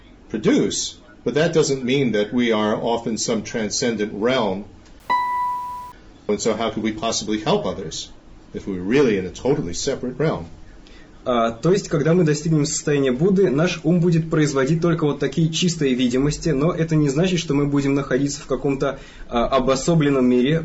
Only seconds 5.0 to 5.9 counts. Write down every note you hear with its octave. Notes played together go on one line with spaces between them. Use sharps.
B5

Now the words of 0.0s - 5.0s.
produce, but that doesn't mean that we are off some transcendent realm,